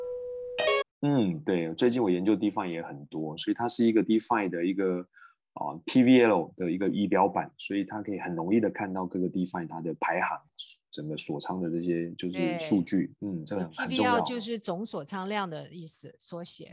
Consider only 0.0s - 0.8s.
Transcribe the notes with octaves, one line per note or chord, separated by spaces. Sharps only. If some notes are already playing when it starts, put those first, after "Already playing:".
Already playing: B4
D#5
G#4 C#5